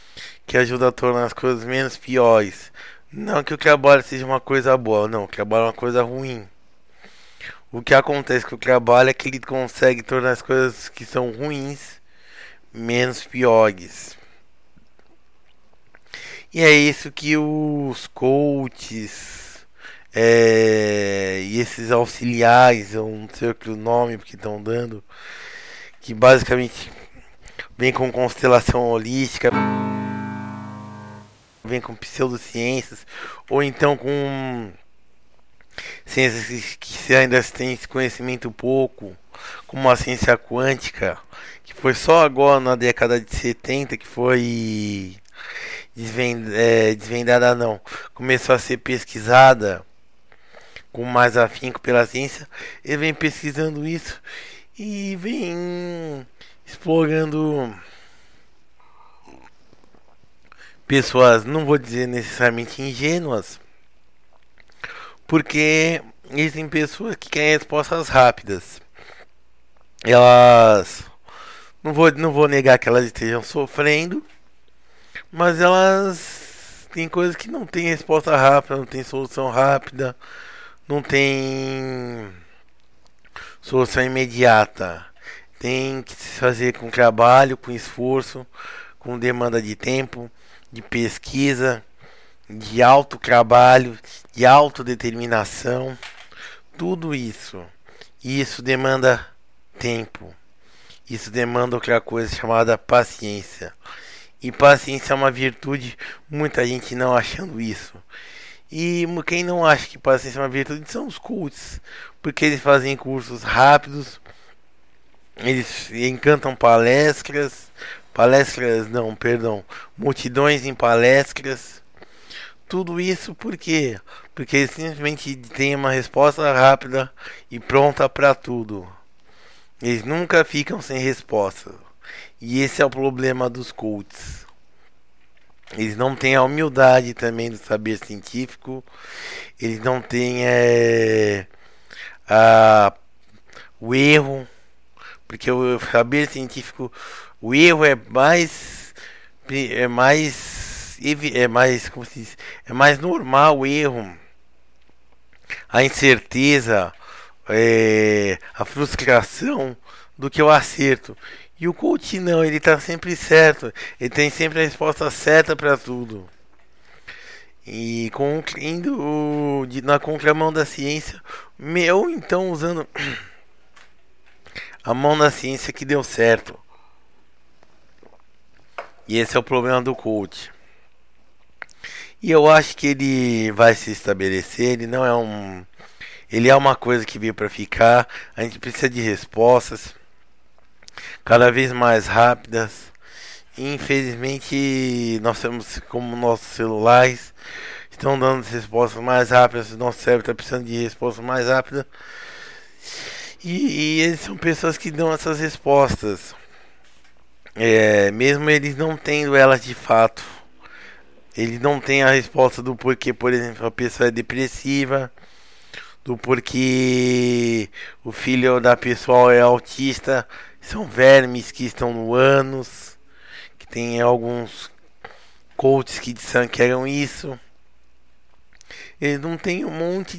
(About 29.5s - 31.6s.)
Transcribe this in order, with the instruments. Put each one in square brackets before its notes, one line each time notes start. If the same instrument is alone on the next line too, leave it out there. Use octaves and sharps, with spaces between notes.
[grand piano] G#2 C3 A4 E6 C#7